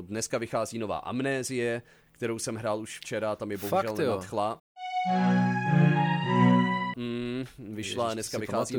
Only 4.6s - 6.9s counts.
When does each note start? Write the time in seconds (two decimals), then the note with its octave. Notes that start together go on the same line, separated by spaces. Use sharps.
4.75 F#5
5.04 B2 F#3 G#5
5.63 D3 F3
5.92 A#5
6.21 B2 F#3 B5
6.50 B5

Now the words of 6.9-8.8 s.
Mm, vyšla, Ježiš, dneska vychází pamatuju.